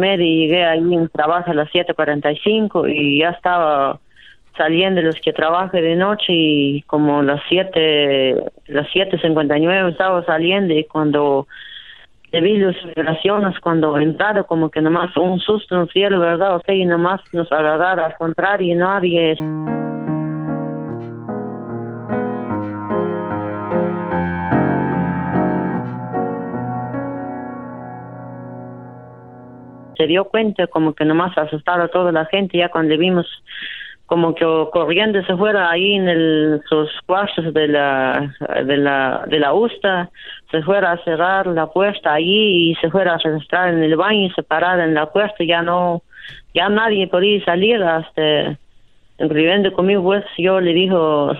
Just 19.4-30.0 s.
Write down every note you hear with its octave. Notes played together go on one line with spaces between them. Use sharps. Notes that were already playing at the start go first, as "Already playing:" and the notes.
Already playing: D#3
A#3 C#4
D#3
A#3 C#4
A#2
G#3 B3
A#2
G#3 B3
G#2
F3 G#3
G#2
F3 G#3
F2
C#3 F#3 A#3 D#4
F2
C#3 F#3 A#3 D#4
B2
A#3 C#4 F#4 A#4
B2
C#4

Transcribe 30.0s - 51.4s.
se dio cuenta, como que nomás asustaron a toda la gente ya cuando vimos como que corriendo se fuera ahí en el, sus cuartos de la, de la, de la USTA, se fuera a cerrar la puerta allí y se fuera a registrar en el baño y se parara en la puerta, ya no, ya nadie podía salir hasta, escribiendo conmigo, pues yo le dijo,